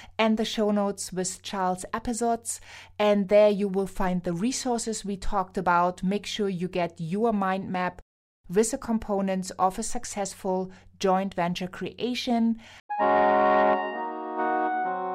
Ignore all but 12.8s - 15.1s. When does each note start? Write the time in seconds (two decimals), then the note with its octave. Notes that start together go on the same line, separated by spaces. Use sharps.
12.90 G#5
12.99 G#3 C#4 F#4 A#5
13.92 A#3 D#4 F#4
14.38 F#5
14.84 F#3 C4 F#4